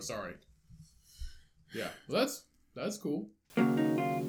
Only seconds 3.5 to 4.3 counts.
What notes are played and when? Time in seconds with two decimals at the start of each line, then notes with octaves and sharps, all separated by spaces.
3.57 D#2 C#3 F#3 A#3
3.77 D#4
3.98 F4